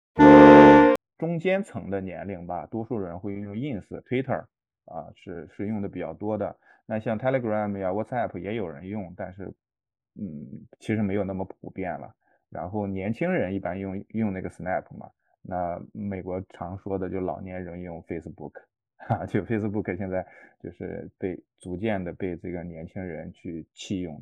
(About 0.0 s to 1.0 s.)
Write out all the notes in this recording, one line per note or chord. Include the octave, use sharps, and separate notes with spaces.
D2 A#3 D4 C5